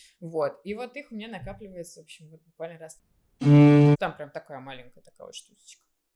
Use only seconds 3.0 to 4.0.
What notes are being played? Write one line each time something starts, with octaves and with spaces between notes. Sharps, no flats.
D3